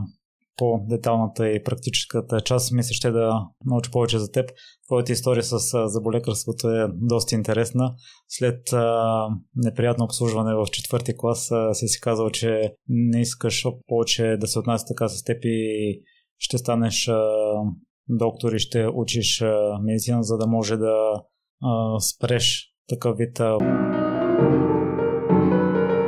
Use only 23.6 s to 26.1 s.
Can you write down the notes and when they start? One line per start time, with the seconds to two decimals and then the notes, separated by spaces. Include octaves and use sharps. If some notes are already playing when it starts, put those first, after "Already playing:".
Already playing: C2 B2 F#3 E4
23.69 D#4
23.93 D#4
24.15 E4
24.21 F4
24.30 E4
24.38 F2 C3 D#3 F#3 A#4
24.69 A4
24.98 A#4
25.29 F#2 D#3 F#3 A4
25.51 B4
25.75 A#4
25.89 A#4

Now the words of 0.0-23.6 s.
по-деталната и практическата част, мисля ще да науча повече за теб. Твоята история с заболекарството е доста интересна. След а, неприятно обслужване в четвърти клас а, си си казал, че не искаш повече да се отнася така с теб и ще станеш а, доктор и ще учиш а, медицина, за да може да а, спреш такъв вид